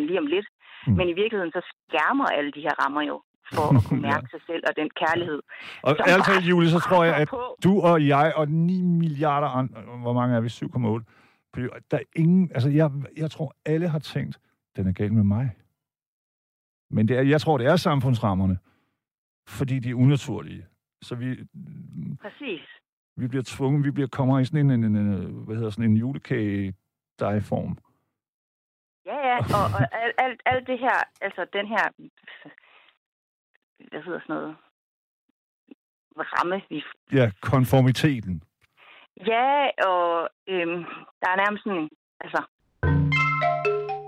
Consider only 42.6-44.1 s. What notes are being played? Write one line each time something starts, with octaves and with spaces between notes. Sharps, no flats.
F2 D3 C#4
C6 E6
D#5 F5
G#4
G5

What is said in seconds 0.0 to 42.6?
lige om lidt. Mm. Men i virkeligheden, så skærmer alle de her rammer jo for at kunne mærke ja. sig selv og den kærlighed. Og ærligt talt, Julie, så tror jeg, at du og jeg og 9 milliarder andre, hvor mange er vi? 7,8? Der er ingen, altså jeg, jeg tror, alle har tænkt, den er galt med mig. Men det er, jeg tror, det er samfundsrammerne, fordi de er unaturlige. Så vi... Præcis. Vi bliver tvunget, vi bliver kommer i sådan en, en, en hvad hedder sådan en julekage form. Ja, ja, og, og alt, alt, alt det her, altså den her, hvad hedder sådan noget, ramme, vi... Ja, konformiteten. Ja, og øhm, der er nærmest sådan, altså,